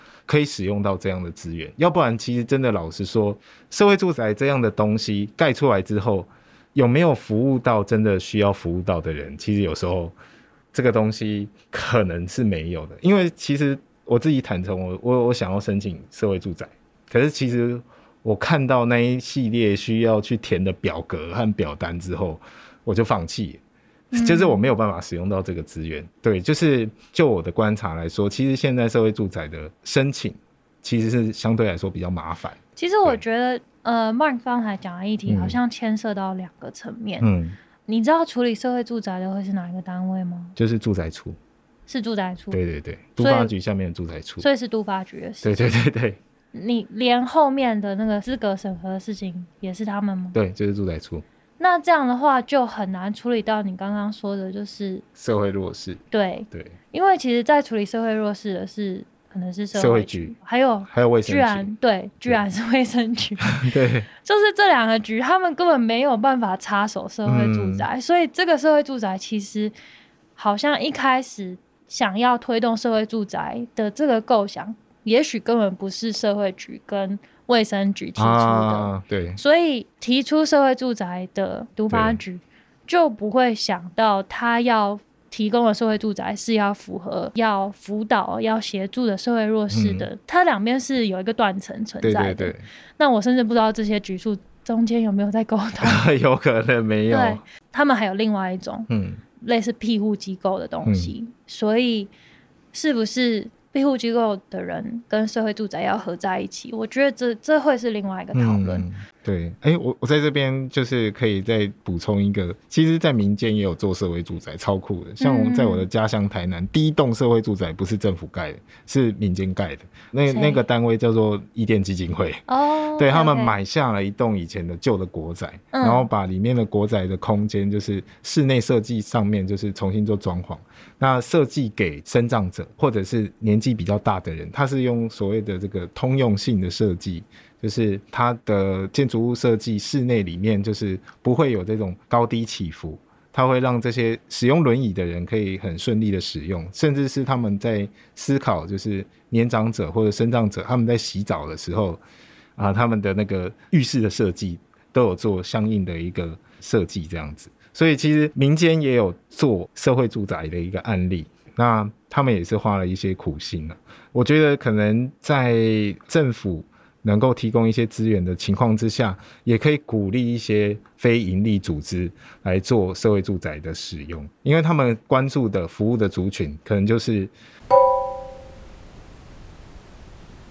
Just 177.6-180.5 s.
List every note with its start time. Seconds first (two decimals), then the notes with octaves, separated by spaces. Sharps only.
177.71 C5 C#5 G5 B5